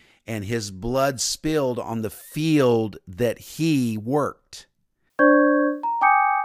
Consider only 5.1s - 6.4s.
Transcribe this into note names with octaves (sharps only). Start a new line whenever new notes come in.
D4 C5 D5 C#6 G6 G#6
A#5
G5 G#5 D6 D#6 G6 C#7